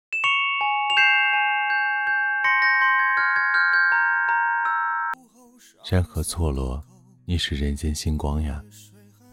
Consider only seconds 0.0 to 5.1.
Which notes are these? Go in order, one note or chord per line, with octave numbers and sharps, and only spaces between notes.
E7
C#6 C#7 F7
G#5
F7
G6 C7 E7
G#5
G6
G6
C6 A#6 C#7
G6 A#6
C6 G6
G#6
F6 G#6
G#6
F6 G6
G6
A#5
A#5
E6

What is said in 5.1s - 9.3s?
山河错落，你是人间星光呀。